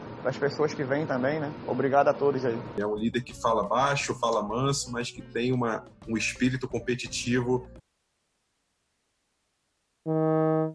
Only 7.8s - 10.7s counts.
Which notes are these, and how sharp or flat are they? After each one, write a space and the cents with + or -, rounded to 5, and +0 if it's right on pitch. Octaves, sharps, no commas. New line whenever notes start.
D#3 +25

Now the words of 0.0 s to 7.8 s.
das pessoas que vêm também, né? Obrigado a todos aí. É um líder que fala baixo, fala manso, mas que tem uma, um espírito competitivo